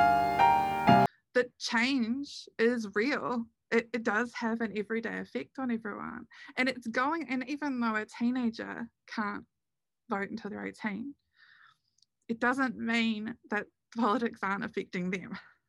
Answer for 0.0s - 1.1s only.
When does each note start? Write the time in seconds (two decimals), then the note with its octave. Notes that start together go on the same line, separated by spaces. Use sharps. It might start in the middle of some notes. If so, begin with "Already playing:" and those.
Already playing: D#2 D3 G3 F5 G#5
0.39 G5 A#5
0.87 C3 G3 F5 G#5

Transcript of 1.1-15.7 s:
that change is real it, it does have an everyday effect on everyone and it's going and even though a teenager can't vote until they're 18 it doesn't mean that politics aren't affecting them.